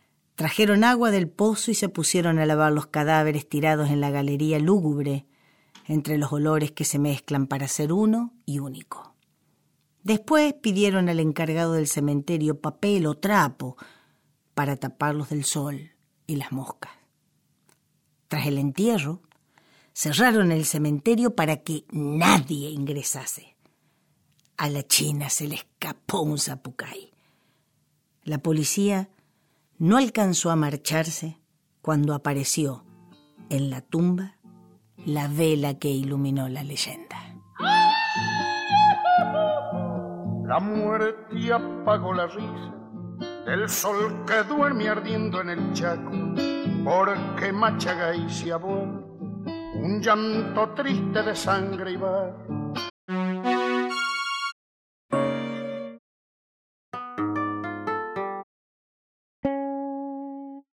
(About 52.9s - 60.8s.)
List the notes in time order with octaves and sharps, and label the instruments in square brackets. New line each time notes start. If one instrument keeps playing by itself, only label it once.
[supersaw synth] F#3
B3 F#4
C#6 F6
[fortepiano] C#3 D#4 [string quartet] A#3 D5 [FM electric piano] C#5
[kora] B3
G#2
D5
F4
A4
G3
[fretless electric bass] C#4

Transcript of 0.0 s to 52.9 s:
trajeron agua del pozo y se pusieron a lavar los cadáveres tirados en la galería lúgubre, entre los olores que se mezclan para ser uno y único. Después pidieron al encargado del cementerio papel o trapo para taparlos del sol y las moscas. Tras el entierro, cerraron el cementerio para que nadie ingresase. A la China se le escapó un zapucay. La policía no alcanzó a marcharse cuando apareció en la tumba la vela que iluminó la leyenda. La muerte apagó la risa del sol que duerme ardiendo en el chaco, porque Machagay se ha un llanto triste de sangre y bar.